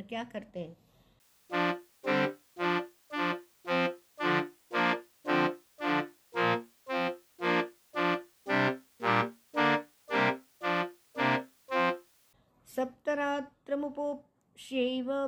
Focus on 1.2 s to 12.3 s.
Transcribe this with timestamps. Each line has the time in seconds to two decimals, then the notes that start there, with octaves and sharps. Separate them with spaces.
1.52 F3 D4
2.05 D3 G3 C4
2.58 F3 D4
3.12 D4
3.17 F3
3.67 F3 C4
4.19 D3 F3 D4
4.73 F3 A#3 D4
5.26 D3 F3 C4
5.80 D3 F3 D4
6.35 A#2 F3 A#3
6.88 F3 C4
7.41 F3 A#3 D4
7.95 F3 D4
8.48 C3 G3 D4
9.02 A#2 G3 D4
9.55 D3 A#3 D4
10.10 C3 G3 A#3 D4
10.63 F3 D4
11.17 C3 A#3 D4
11.70 F3 C4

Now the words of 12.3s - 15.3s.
सप्तरात्रमुपोष्यैव